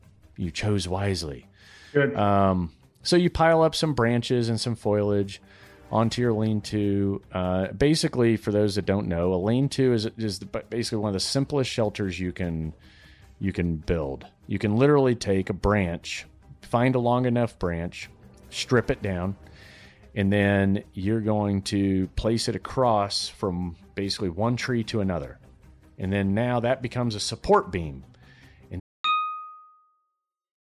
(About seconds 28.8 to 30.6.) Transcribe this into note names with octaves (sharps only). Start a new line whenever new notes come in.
D#6 D#7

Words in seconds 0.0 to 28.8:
you chose wisely. Good. Um, so you pile up some branches and some foliage onto your lean-to. Uh, basically, for those that don't know, a lean-to is is the, basically one of the simplest shelters you can you can build. You can literally take a branch, find a long enough branch, strip it down, and then you're going to place it across from basically one tree to another. And then now that becomes a support beam. And